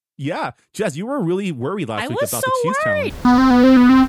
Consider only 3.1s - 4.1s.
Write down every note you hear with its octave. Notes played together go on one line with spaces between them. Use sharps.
B3
C4
B3
C4
B3
C4